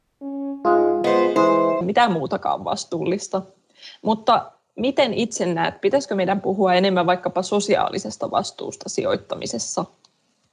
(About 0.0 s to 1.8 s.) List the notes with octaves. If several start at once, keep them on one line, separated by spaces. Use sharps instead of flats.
C#4
G#2 G#3 F4 F5
G#3 B3 C5 D#5
E3 G#3 E4 C5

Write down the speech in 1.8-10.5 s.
mitään muutakaan vastuullista. Mutta miten itse näet, pitäisikö meidän puhua enemmän vaikkapa sosiaalisesta vastuusta sijoittamisessa?